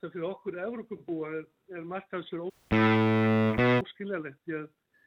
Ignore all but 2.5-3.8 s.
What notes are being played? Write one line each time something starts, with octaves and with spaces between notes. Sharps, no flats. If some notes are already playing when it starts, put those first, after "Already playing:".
A2
B2